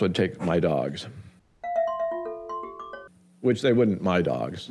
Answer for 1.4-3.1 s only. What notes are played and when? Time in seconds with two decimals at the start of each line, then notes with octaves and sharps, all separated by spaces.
1.64 F5
1.76 E5
1.87 C6
2.00 E5
2.11 F4
2.25 A4
2.49 C6
2.63 G4
2.80 D6
2.93 C#5